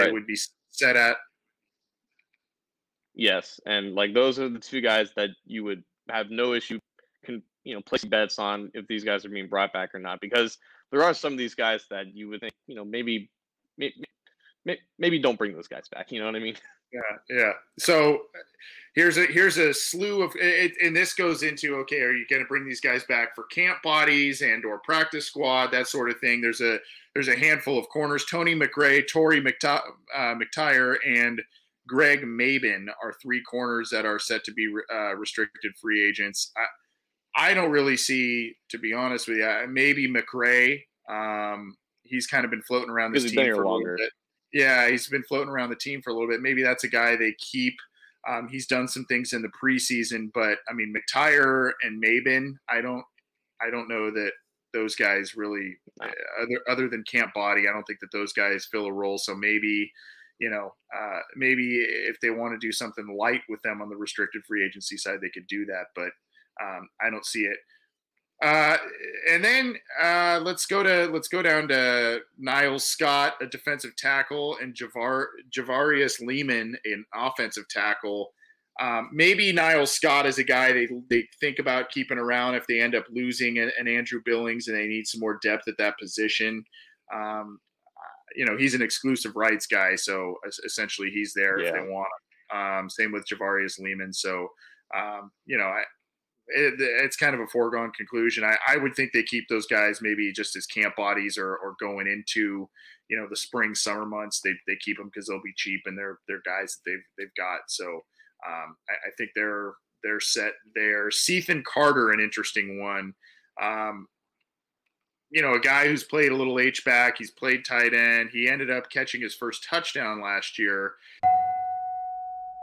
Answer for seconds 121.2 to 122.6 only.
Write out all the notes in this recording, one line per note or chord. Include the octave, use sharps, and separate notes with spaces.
F#5